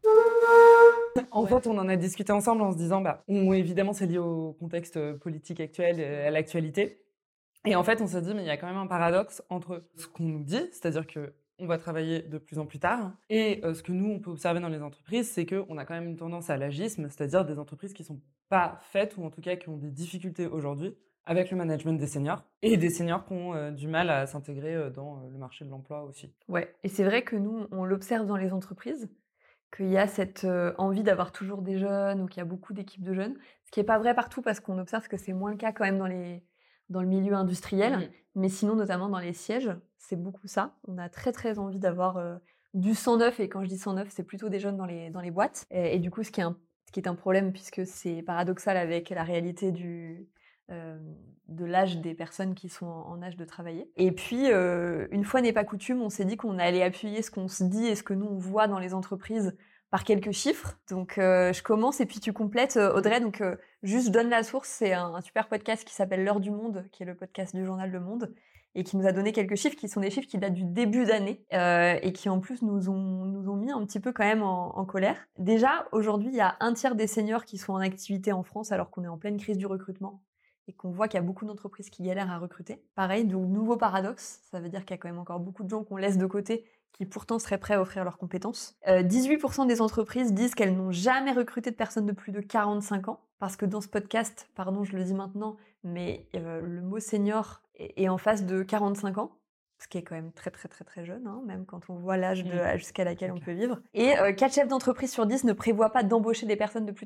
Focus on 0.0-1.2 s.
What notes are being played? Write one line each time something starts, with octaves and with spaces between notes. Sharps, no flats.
A4
A#4
A#4
A#4